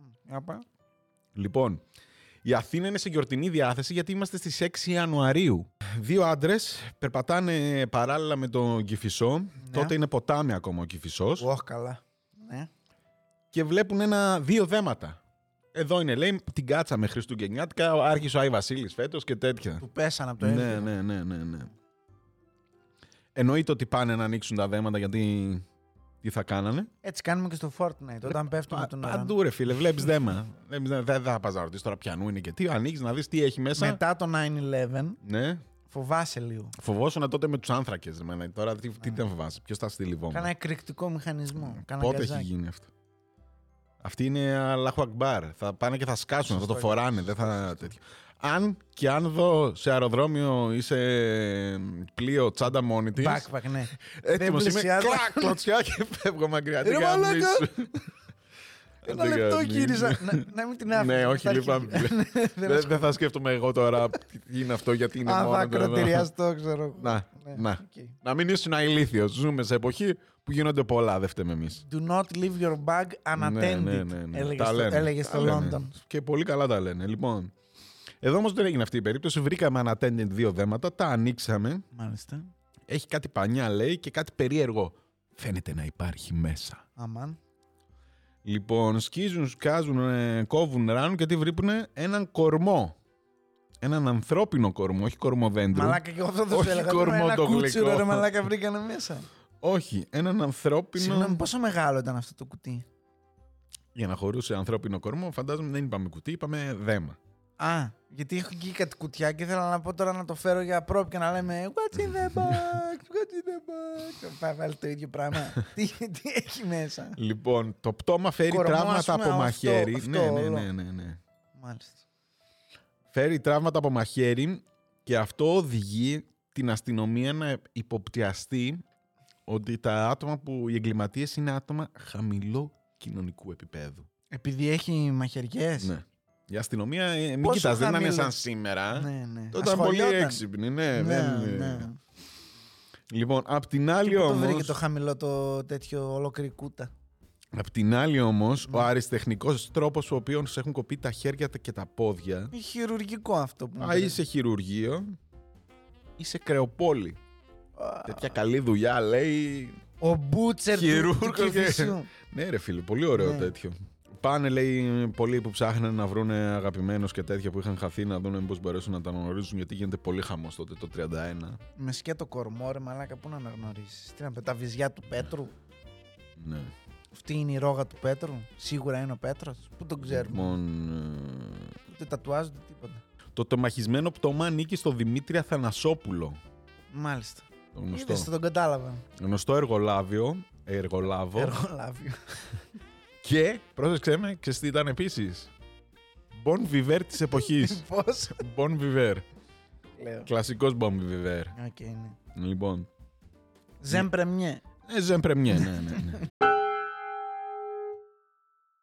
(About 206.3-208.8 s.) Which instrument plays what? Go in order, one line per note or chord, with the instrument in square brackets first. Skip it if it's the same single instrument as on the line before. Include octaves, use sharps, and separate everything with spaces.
[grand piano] G#4 G5 E6 F#6